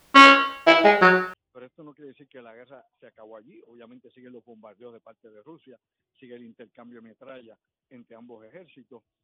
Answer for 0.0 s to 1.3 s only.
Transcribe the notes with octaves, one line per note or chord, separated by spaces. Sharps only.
C#4
E4
G#3
F#3